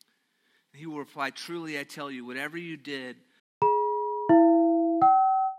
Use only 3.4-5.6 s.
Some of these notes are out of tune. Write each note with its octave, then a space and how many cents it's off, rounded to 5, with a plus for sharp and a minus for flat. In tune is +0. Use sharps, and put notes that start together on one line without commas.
G#4 +10 B5 -45
E4 +0 F5 -45
G5 -45 E6 -45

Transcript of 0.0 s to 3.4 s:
And he will reply, Truly I tell you, whatever you did,